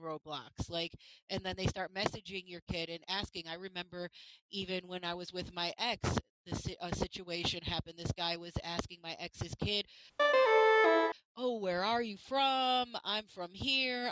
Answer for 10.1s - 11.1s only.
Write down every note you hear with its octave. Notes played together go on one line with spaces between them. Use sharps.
D5
C5
A4
E4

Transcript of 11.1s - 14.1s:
oh where are you from? I'm from here.